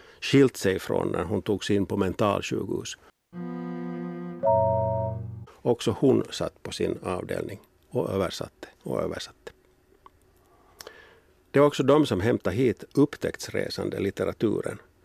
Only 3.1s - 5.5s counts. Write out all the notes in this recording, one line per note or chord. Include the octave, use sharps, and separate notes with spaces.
F3 B3
F#2 A#2 C#5 E5 A#5